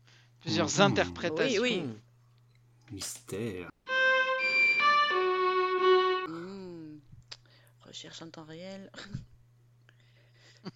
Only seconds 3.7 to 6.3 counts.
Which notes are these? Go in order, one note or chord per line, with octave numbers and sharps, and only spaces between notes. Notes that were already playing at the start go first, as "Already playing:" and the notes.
C5
D7
D5
F#4
F#4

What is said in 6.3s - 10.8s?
hmm. Recherche en temps réel.